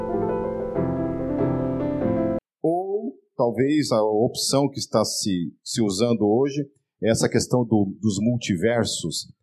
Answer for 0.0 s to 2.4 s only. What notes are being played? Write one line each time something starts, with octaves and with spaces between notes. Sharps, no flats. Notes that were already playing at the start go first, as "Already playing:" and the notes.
Already playing: A2 F3 G4 A4 B4 C5
F4
A2 F3 G4
A4
B4
C5
B4
F2 C3 E3 E4
E4
C4
D4
F2 C3 E3 E4
C4
D4
A2 F3 C4
E4